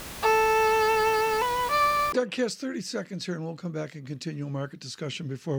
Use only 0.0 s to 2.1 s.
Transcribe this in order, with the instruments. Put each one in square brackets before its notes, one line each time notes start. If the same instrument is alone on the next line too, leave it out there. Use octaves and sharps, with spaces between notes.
[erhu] A4
B4
D5